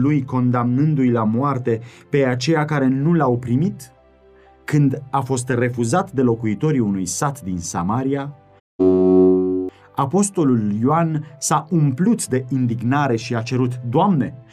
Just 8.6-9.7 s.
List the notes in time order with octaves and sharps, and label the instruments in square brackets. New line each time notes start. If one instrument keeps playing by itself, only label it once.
[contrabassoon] F#2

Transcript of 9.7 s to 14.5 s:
apostolul Ioan s-a umplut de indignare și a cerut, Doamne,